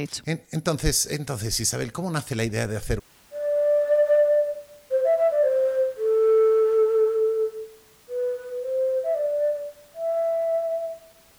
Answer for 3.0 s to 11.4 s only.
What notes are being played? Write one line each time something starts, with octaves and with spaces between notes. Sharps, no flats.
D5
C5
E5
E5
D5
C5
A4
B4
C5
E5
D5
E5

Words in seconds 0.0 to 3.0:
hecho. Entonces, entonces, Isabel, ¿cómo nace la idea de hacer